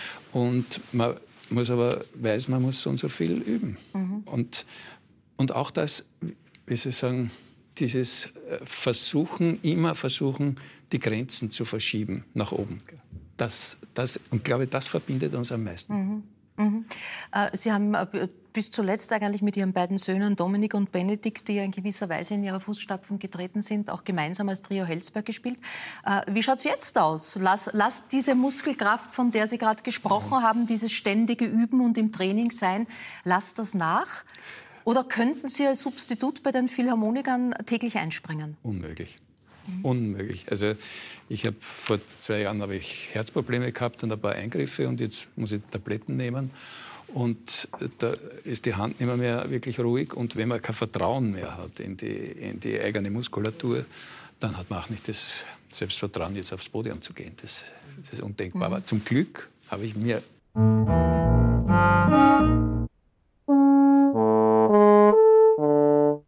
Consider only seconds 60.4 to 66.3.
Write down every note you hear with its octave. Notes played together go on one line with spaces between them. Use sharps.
A2
D#2 E3
A#1
G1 F3
C#4 D#4
A#1
C#4
A2
G#3
A4
D3